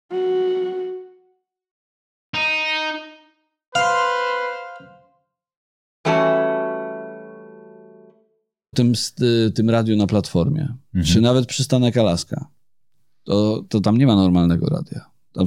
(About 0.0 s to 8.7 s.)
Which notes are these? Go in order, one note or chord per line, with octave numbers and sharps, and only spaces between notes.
F#4
D#4
B4 C5 F5 C6
E3 G3 A3 C#4 F#4 A5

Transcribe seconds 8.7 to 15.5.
tym, st- tym radiu na platformie, Mhm. czy nawet przystanek Alaska. To, to tam nie ma normalnego radia. Tam